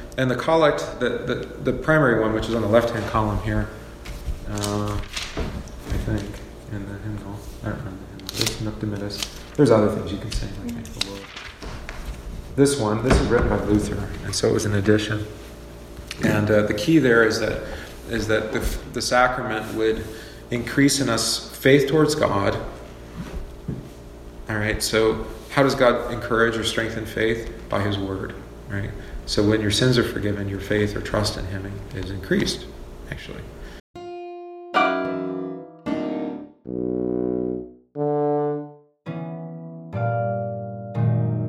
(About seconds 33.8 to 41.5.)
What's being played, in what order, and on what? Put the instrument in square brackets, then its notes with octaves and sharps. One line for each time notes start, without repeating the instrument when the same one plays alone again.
[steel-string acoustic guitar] F4
[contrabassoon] F#2 [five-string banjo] D#4 E4 F#5 [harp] F5 D6
[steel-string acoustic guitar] E3
[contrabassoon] D1 [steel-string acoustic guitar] A#3 D#4 [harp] D4
[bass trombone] B1
D3
[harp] E3 B3 C#4 B4
G2 A#2 D5 F5
F#2 A#2 D#3 G#3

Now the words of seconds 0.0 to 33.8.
and the collect, the, the, the, primary one, which is on the left hand column here, uh, I think, in the hymnal, I don't remember the hymnal. This There's other things you can say, like thank the Lord. This one, this is written by Luther, and so it was an addition. And uh, the key there is that is that the, the sacrament would increase in us faith towards God all right, so how does God encourage or strengthen faith? By His Word, right? So when your sins are forgiven, your faith or trust in Him is increased, actually.